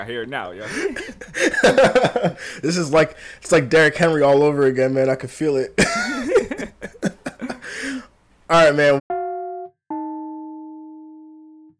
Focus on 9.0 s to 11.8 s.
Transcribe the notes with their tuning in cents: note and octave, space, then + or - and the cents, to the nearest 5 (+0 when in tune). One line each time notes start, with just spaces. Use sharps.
F#4 +0 F5 +0
D#4 +5 A5 +0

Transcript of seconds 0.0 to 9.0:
I hear it now. Yeah. this is like it's like Derrick Henry all over again, man. I could feel it. all right, man.